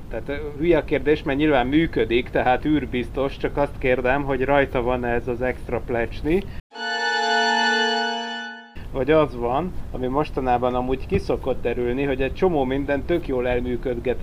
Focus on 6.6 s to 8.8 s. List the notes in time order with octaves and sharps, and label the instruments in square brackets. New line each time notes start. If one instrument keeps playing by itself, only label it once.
[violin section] A#3 A4 G#5 F#6 A6